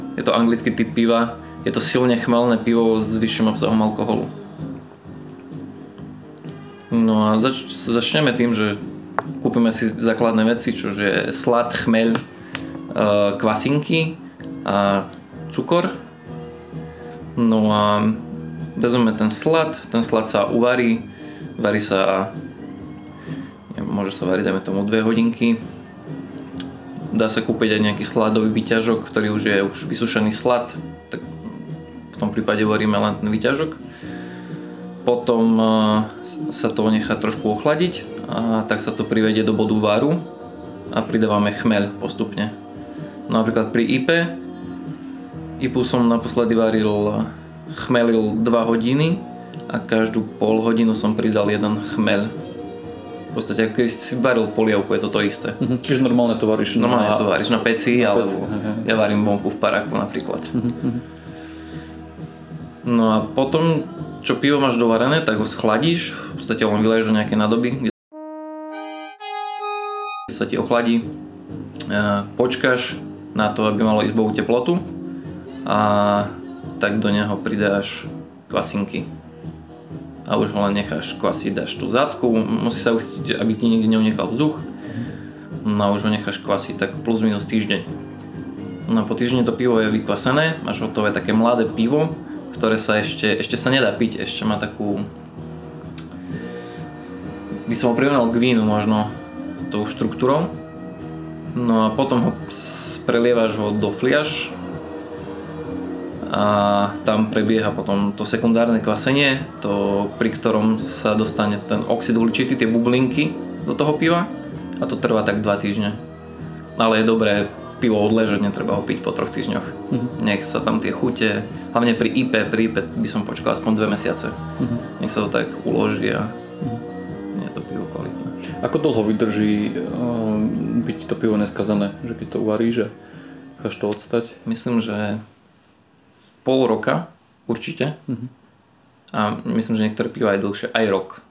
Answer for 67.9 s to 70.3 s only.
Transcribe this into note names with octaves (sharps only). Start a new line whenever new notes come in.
D#4
G#4 G5
G#4 G5 G#5
G#4 D#6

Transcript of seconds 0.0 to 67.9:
Je to anglický typ piva. Je to silne chmelné pivo s vyšším obsahom alkoholu. No a zač- začneme tým, že kúpime si základné veci, čo je slad, chmeľ, kvasinky a cukor. No a vezmeme ten slad, ten slad sa uvarí, varí sa, môže sa variť dajme tomu 2 hodinky. Dá sa kúpiť aj nejaký sladový výťažok, ktorý už je už vysušený slad, tak v tom prípade varíme len ten výťažok. Potom e, sa to nechá trošku ochladiť a tak sa to privedie do bodu varu a pridávame chmeľ postupne. Napríklad pri IP IPu som naposledy varil chmelil 2 hodiny a každú pol hodinu som pridal jeden chmel. V podstate ako keď si varil polievku, je to to isté. Mm-hmm. Čiže normálne to varíš Normálne na... to varíš na peci, na alebo peci. ja varím vonku v paraku napríklad. Mm-hmm. No a potom, čo pivo máš dovarené, tak ho schladíš, v podstate len vyleješ do nejakej nádoby, kde